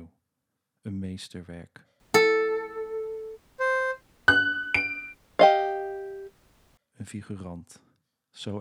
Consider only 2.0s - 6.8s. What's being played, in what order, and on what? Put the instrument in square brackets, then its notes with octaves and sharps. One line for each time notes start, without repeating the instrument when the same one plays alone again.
[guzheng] A4
[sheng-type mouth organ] C5
[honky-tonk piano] F#6
D7
[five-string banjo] G4 D#5 F5